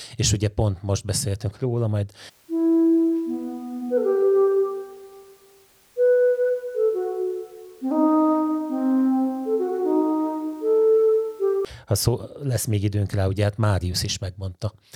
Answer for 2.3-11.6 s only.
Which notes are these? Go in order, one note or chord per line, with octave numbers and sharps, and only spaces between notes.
E4
B3
B4
A4
G4
B4
A4
F#4
C4
D#4
C4
A4
F#4
F#4
D#4
A4
G4